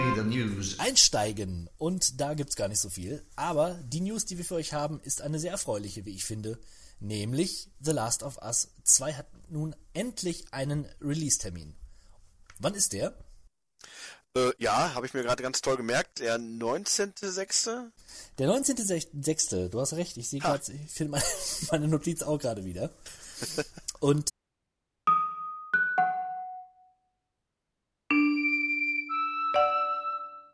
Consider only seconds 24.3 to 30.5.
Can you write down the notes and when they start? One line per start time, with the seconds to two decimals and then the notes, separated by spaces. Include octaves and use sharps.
25.07 D#6
25.74 F#6
25.98 F#5
28.11 D4 D7
29.09 E6
29.54 D5 F#5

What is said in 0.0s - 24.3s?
me the news. einsteigen. Und da gibt's gar nicht so viel. Aber die News, die wir für euch haben, ist eine sehr erfreuliche, wie ich finde. Nämlich The Last of Us 2 hat nun endlich einen Release-Termin. Wann ist der? Äh, ja, habe ich mir gerade ganz toll gemerkt. Der 19.06. Der 19.06. Du hast recht, ich sehe gerade, ich finde meine, meine Notiz auch gerade wieder. Und